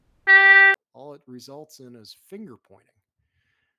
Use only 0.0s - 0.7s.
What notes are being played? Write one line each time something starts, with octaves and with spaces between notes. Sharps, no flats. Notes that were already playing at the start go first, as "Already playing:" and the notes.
G4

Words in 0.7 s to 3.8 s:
All it results in is finger pointing.